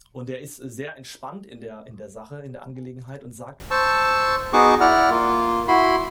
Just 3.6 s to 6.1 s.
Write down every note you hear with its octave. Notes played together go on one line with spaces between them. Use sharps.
C5 A5 C#6 E6
B3 D#4 F#4 G#4 C#6 D6
E4 D5 F#5 F6
A#3 F4
E4 F#4 B5 C6